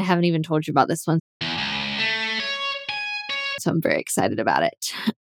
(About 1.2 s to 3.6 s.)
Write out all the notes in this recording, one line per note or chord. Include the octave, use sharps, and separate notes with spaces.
E2
C#2
A3
C#5
G#5
C#5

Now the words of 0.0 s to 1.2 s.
haven't even told you about this one.